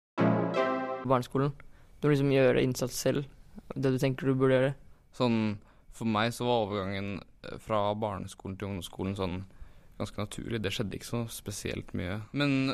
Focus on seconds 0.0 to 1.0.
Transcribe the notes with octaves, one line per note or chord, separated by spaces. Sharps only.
A#2 F3 G#3 C#4 E4
C4 G4 C5 E5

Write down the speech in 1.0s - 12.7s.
på barneskolen. Du må liksom gjøre innsats selv, det du tenker du burde gjøre. Sånn for meg så var overgangen eh, fra barneskolen til ungdomsskolen sånn ganske naturlig. Det skjedde ikke så spesielt mye. Men